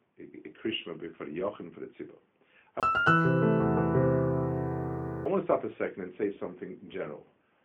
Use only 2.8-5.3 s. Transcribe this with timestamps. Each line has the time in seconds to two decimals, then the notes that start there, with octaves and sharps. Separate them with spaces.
2.83 E6
2.95 F6
3.06 E3 E6 F#6
3.25 C3
3.42 A3
3.60 E2
3.77 E3
3.95 C3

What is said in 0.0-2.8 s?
Krishma for the for the Tzibur. I